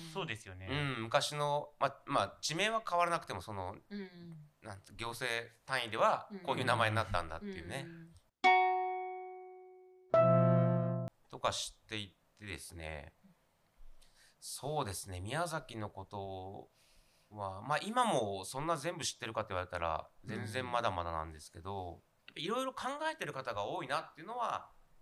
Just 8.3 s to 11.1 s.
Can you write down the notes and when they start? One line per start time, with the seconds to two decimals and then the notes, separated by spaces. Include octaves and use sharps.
8.44 F#4 A#5
10.14 B2 F3 E5